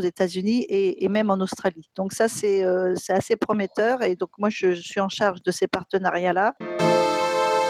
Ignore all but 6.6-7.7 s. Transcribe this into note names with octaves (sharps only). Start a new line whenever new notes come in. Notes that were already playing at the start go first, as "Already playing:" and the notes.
Already playing: F3 A3 D#4
F3 A3 D#4 A4 C5